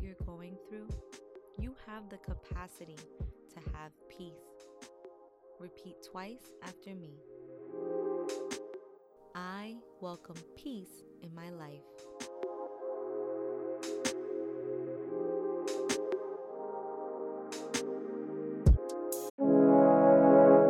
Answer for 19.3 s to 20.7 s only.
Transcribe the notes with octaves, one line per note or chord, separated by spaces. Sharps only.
C#3 E3 G#3 C#4